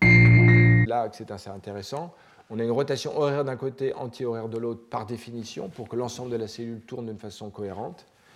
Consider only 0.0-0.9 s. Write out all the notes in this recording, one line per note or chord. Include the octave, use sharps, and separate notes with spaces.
A#1 C7
C7
A#1
A#6